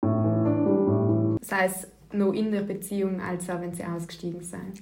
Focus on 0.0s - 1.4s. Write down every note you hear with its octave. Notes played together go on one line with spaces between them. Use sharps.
A2
E3
D4
G3
A2
E3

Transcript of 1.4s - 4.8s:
Das heißt, noch in der Beziehung, als auch wenn sie ausgestiegen sind.